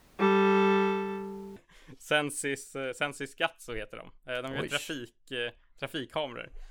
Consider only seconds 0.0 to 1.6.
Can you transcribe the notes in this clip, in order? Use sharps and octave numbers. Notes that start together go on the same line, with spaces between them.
G3 A4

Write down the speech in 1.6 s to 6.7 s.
Sensis, eh, Sensis så heter de. Eh, de gör trafik, eh, trafikkameror.